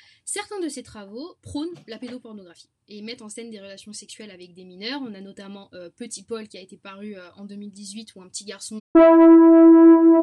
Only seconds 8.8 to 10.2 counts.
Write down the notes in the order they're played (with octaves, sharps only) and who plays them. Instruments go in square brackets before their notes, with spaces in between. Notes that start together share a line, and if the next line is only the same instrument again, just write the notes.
[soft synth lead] E4